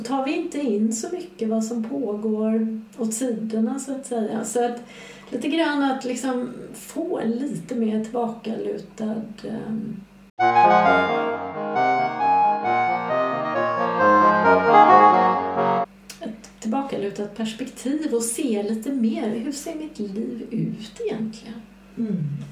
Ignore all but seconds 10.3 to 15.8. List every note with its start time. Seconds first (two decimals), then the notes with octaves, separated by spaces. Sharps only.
10.39 A#2 F#5
10.55 G#5
10.63 F3 G#3
10.70 F#5
10.85 F#2 F5
11.07 D#3 A#3
11.29 F#2
11.53 D#3 G#3
11.75 C3 F#5
11.97 D#3 A#3
12.19 F#2 G#5
12.42 D#3 G#3
12.64 A#2 F#5
12.87 F3 A#3
13.09 C3 D#5
13.31 D#3 A#3
13.44 D#5
13.54 A#2 C#5
13.77 F3 A#3
13.98 G#2 C5
14.20 F3 G#3
14.43 F#2 A#4
14.59 A#4
14.66 D#3 A#3
14.73 G#4
14.88 G#2 F#4
14.99 G#4
15.11 F#3 A#3 F#4
15.33 F#2
15.56 C#3 F#3 A#3